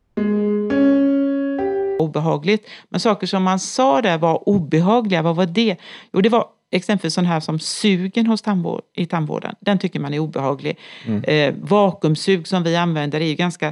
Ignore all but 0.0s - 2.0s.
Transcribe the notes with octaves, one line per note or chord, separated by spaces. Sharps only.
G#3
C#4
G4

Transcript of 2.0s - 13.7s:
obehagligt. Men saker som man sa där var obehagliga, vad var det? Jo, det var exempelvis sån här som sugen hos tandvård, i tandvården. Den tycker man är obehaglig. Mm. Eh, vakuumsug som vi använder är ju ganska